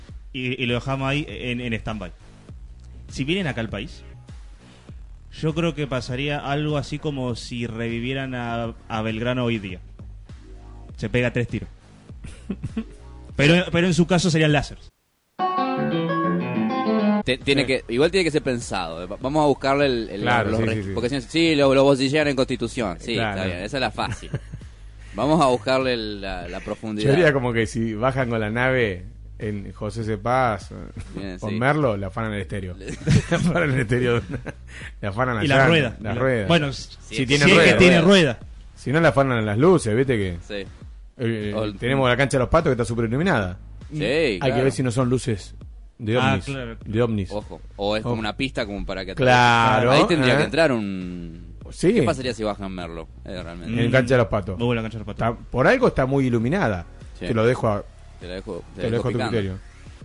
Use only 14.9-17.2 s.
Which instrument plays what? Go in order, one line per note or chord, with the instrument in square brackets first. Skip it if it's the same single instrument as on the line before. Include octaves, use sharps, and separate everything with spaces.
[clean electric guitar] F#4
C4
D2
E3
C#5
F2
B2
A2
C4
A3
G#3